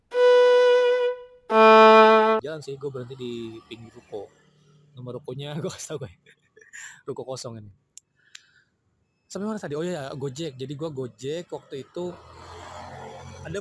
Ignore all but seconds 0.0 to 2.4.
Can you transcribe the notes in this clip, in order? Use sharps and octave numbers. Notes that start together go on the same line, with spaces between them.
B4
A3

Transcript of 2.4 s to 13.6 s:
jalan sih gue berhenti di pinggir ruko. Nomor rukonya gue kasih tau gue ruko kosong ini. Sampai mana tadi? Oh ya gojek. Jadi gue gojek waktu itu ada